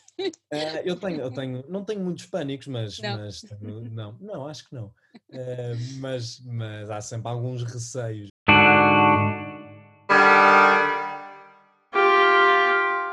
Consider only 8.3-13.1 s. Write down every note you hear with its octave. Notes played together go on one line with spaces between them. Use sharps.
G#2 D3 D4 F#4
D3 D#3 G3
F4 G4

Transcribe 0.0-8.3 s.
Uh, eu tenho, eu tenho, não tenho muitos pânicos, mas não, mas tenho, não, não, acho que não. Uh, mas, mas há sempre alguns receios.